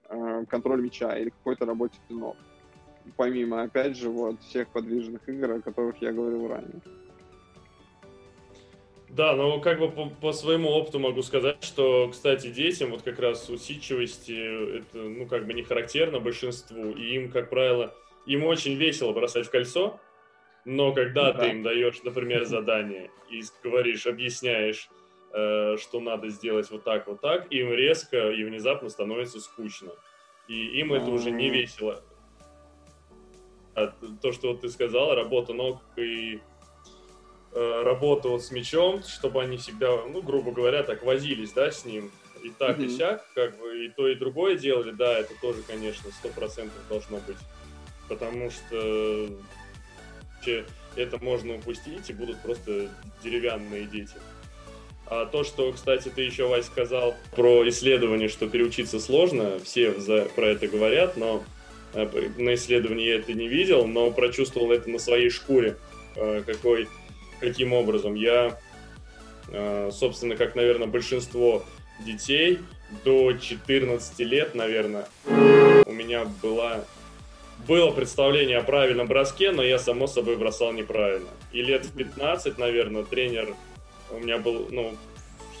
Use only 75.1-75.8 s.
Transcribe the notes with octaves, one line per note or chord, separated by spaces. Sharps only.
D3 F3 A#3 C#4 G#4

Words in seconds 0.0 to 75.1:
э, контроль мяча или какой-то работе ног. Помимо, опять же, вот всех подвижных игр, о которых я говорил ранее. Да, но как бы по, по своему опыту могу сказать, что, кстати, детям вот как раз усидчивости это, ну, как бы не характерно большинству, и им, как правило, им очень весело бросать в кольцо, но когда да. ты им даешь, например, задание и говоришь, объясняешь, э, что надо сделать вот так, вот так, им резко и внезапно становится скучно. И им это уже не весело. А то, что вот ты сказал, работа ног и Э, работу вот с мячом, чтобы они всегда, ну, грубо говоря, так возились, да, с ним. И так, mm-hmm. и сяк, как бы, и то, и другое делали, да, это тоже, конечно, сто процентов должно быть. Потому что это можно упустить, и будут просто деревянные дети. А то, что, кстати, ты еще, Вась, сказал про исследование, что переучиться сложно, все за, про это говорят, но э, на исследовании я это не видел, но прочувствовал это на своей шкуре, э, какой каким образом. Я, э, собственно, как, наверное, большинство детей, до 14 лет, наверное,